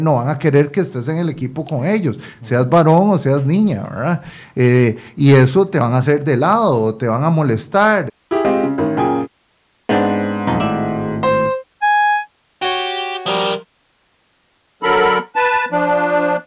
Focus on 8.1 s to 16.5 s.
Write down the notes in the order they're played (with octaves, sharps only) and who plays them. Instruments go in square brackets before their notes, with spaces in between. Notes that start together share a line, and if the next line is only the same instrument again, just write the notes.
[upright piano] E4 G4 G#4 E5
G#3 C4 F4 G4 D#5
C#3
A1 D#3
F#2 A#2 C#3 G#4 G5 G#5
[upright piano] G#2 [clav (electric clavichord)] B3 C4 D4
[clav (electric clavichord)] B1 F2 D#4
[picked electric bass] G#1 A2 [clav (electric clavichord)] D5 E5
[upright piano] C5
[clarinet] G#5
[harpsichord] F#4 C#5 [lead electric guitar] G4 G5
[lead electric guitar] F3 A#4 [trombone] G3
[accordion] D3 F#3 A4 A#4 B5
B4 A5
F3 D4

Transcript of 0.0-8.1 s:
no van a querer que estés en el equipo con ellos, seas varón o seas niña, ¿verdad? Eh, y eso te van a hacer de lado, te van a molestar,